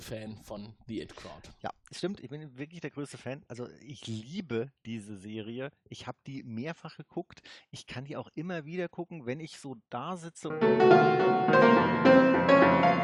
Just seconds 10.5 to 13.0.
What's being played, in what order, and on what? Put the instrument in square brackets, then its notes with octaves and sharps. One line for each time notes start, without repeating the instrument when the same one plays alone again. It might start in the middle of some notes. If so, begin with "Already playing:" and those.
Already playing: [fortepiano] D#3
F#3 A3 A4
F#4
D#3 F4
F#3 F#4
D#3
C5
A#3 A#4
F2
F2 C4 C5
F2
C#4 C#5
F2
F5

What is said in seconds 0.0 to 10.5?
Fan von The It Crowd. Ja, stimmt. Ich bin wirklich der größte Fan. Also ich liebe diese Serie. Ich habe die mehrfach geguckt. Ich kann die auch immer wieder gucken, wenn ich so da sitze